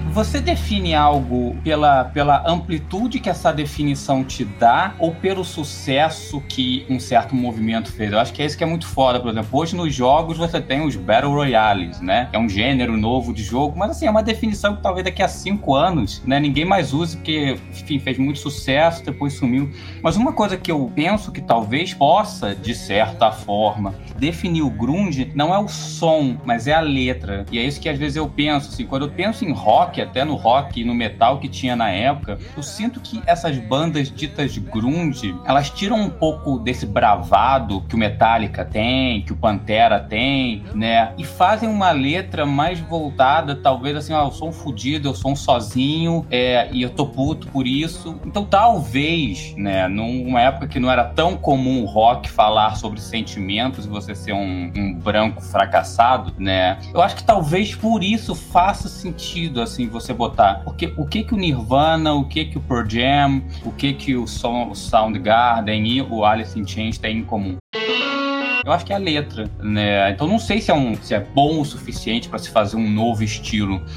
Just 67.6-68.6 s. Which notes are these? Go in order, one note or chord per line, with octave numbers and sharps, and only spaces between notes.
A3
B3
C#4
B3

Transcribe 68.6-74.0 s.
Eu acho que é a letra, né? Então não sei se é, um, se é bom o suficiente para se fazer um novo estilo,